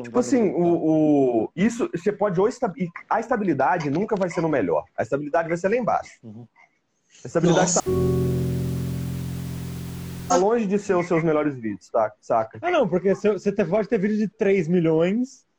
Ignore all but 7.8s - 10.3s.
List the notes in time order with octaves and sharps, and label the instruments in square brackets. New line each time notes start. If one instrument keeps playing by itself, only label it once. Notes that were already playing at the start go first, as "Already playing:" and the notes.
[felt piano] F1 F#4